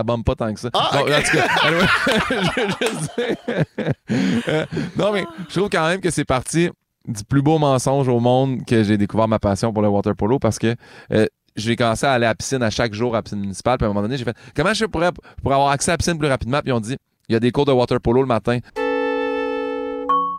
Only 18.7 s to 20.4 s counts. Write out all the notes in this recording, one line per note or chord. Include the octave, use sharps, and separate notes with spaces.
C#4 A4 B4 G#5
C#6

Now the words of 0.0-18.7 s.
bombe pas tant que ça. Ah, Bon, en tout cas, anyway, je dire- Euh, non, mais je trouve quand même que c'est parti du plus beau mensonge au monde que j'ai découvert ma passion pour le water polo parce que euh, j'ai commencé à aller à la piscine à chaque jour à la piscine municipale. Puis à un moment donné, j'ai fait comment je pourrais pour avoir accès à la piscine plus rapidement? Puis on dit il y a des cours de water polo le matin.